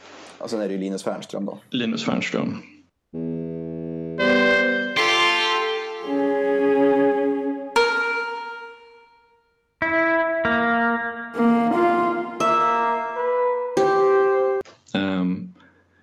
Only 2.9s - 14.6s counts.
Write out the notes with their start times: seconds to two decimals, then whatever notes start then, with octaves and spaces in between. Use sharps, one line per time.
3.14 E2
4.19 G3 B3 C5
4.97 F4 G4 A4 C6
6.05 C#4 G#4
7.76 A#4
9.82 E4
10.45 A#3
11.36 A#3
11.75 F4
12.40 A#3 E5
13.16 B4
13.77 G4 C5